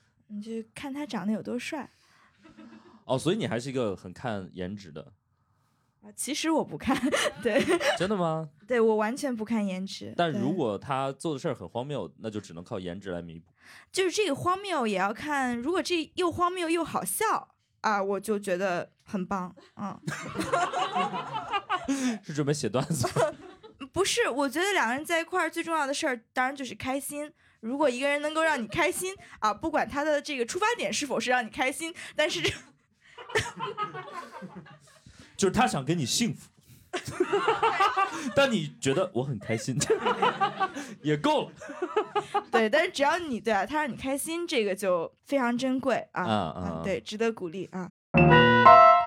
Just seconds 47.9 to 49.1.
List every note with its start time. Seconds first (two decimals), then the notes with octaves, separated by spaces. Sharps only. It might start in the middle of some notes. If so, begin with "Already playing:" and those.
48.14 D#2 F3 E7
48.30 A#2 B4 A#6 F7
48.65 E5 F5 A#5 C6